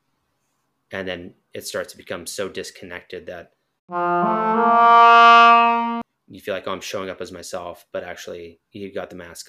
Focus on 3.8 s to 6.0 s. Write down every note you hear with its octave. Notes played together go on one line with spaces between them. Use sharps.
F3
A3
A#3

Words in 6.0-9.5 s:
you feel like, oh, I'm showing up as myself, but actually you got the mask